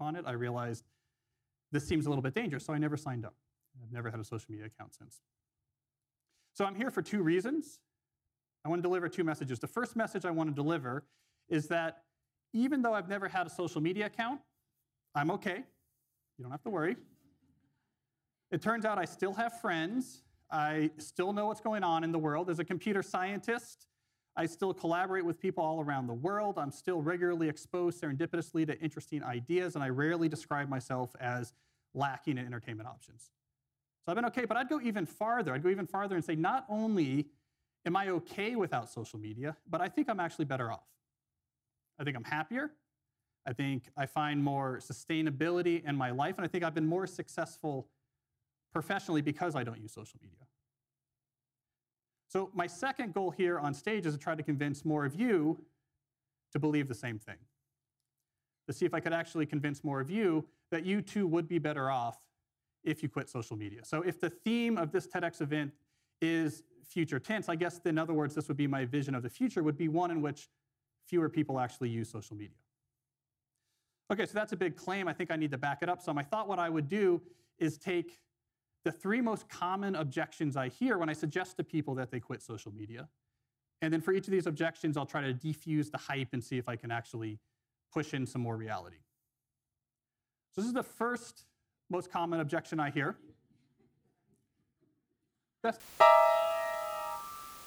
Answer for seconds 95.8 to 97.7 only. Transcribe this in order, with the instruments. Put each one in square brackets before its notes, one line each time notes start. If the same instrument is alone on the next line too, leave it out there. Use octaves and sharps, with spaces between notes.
[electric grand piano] D#5 E5 G#5 A#5 D6 E6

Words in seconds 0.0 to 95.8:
on it, I realized this seems a little bit dangerous. So, I never signed up. I've never had a social media account since. So, I'm here for two reasons. I want to deliver two messages. The first message I want to deliver is that even though I've never had a social media account, I'm okay. You don't have to worry. It turns out I still have friends I still know what's going on in the world. As a computer scientist, I still collaborate with people all around the world. I'm still regularly exposed serendipitously to interesting ideas, and I rarely describe myself as lacking in entertainment options. So I've been okay, but I'd go even farther. I'd go even farther and say, not only am I okay without social media, but I think I'm actually better off. I think I'm happier. I think I find more sustainability in my life, and I think I've been more successful professionally because I don't use social media. So, my second goal here on stage is to try to convince more of you to believe the same thing. To see if I could actually convince more of you that you too would be better off if you quit social media. So, if the theme of this TEDx event is future tense, I guess in other words, this would be my vision of the future, would be one in which fewer people actually use social media. Okay, so that's a big claim. I think I need to back it up some. I thought what I would do is take the three most common objections I hear when I suggest to people that they quit social media. And then for each of these objections, I'll try to defuse the hype and see if I can actually push in some more reality. So, this is the first most common objection I hear. That's